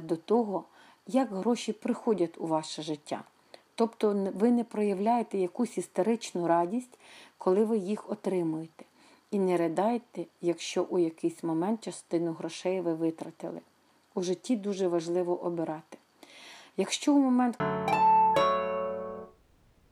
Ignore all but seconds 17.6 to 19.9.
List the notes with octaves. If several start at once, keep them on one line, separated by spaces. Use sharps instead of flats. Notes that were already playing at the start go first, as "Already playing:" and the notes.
Already playing: F#2 D3 F#3 A3
G5
A5
G2 F#3 A3 C#5